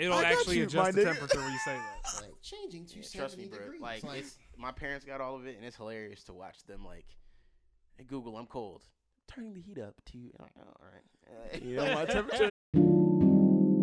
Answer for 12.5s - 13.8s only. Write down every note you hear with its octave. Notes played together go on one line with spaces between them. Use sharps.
D#3 F#3 A3 D4 F4
G3 C4 D#4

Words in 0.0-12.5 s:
it'll I got actually you, adjust the nigga. temperature when you say that. Like changing to Yeah, trust me, seventy bro. degrees. Like, Like, it's my parents got all of it, and it's hilarious to watch them like, hey Google, I'm cold. Turning the heat up to. I'm like, oh, all right. You know my temperature.